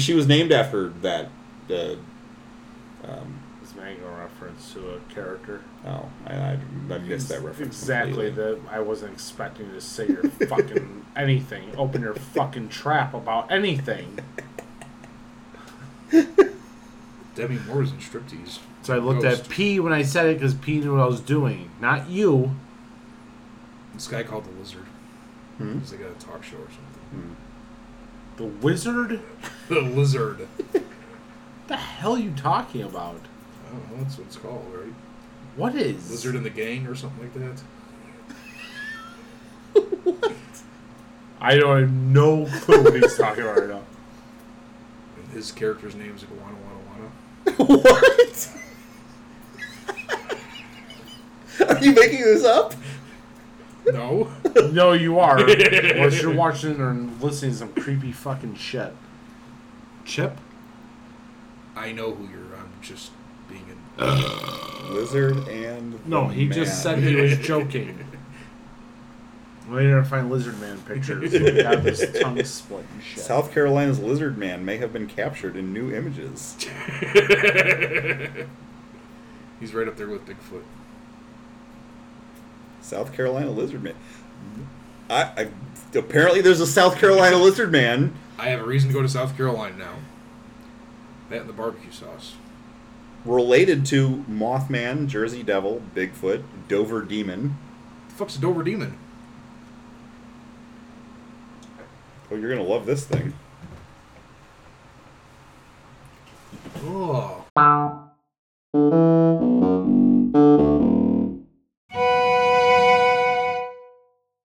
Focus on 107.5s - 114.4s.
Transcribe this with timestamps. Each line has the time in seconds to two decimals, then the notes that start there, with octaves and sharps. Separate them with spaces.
107.57 D3
108.74 D3
108.91 E3
109.39 B1
109.61 F#2
109.84 G1
110.34 D3
110.57 D2
110.80 D#1
111.94 B4 F#5